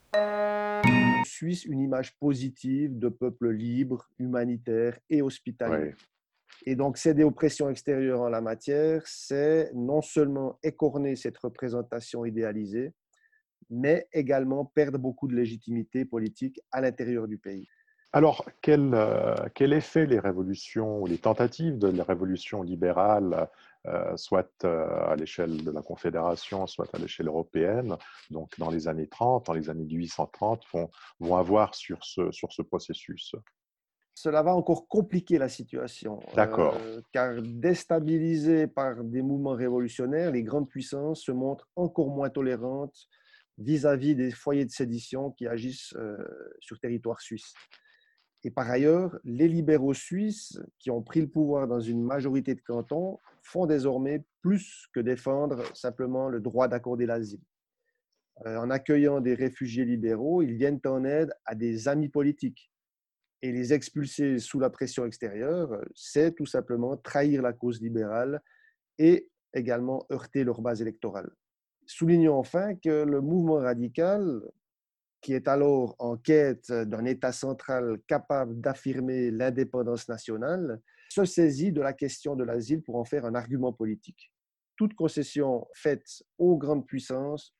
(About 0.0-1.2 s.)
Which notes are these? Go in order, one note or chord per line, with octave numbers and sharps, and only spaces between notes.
G#3 D#5
B2 G3 B3 A#5 C#7 D#7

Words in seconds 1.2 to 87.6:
Suisses une image positive de peuple libre, humanitaire et hospitalier. Et donc, céder aux pressions extérieures en la matière, c'est non seulement écorner cette représentation idéalisée, mais également perdre beaucoup de légitimité politique à l'intérieur du pays. Alors, quel, euh, effet les révolutions ou les tentatives de la révolution libérale, euh, soit euh, à l'échelle de la Confédération, soit à l'échelle européenne, donc dans les années 30, dans les années 1830, vont, vont avoir sur ce, sur ce processus? Cela va encore compliquer la situation. D'accord. Euh, car déstabilisées par des mouvements révolutionnaires, les grandes puissances se montrent encore moins tolérantes vis-à-vis des foyers de sédition qui agissent euh, sur territoire suisse. Et par ailleurs, les libéraux suisses, qui ont pris le pouvoir dans une majorité de cantons, font désormais plus que défendre simplement le droit d'accorder l'asile. Euh, en accueillant des réfugiés libéraux, ils viennent en aide à des amis politiques et les expulser sous la pression extérieure, c'est tout simplement trahir la cause libérale et également heurter leur base électorale. Soulignons enfin que le mouvement radical, qui est alors en quête d'un État central capable d'affirmer l'indépendance nationale, se saisit de la question de l'asile pour en faire un argument politique. Toute concession faite aux grandes puissances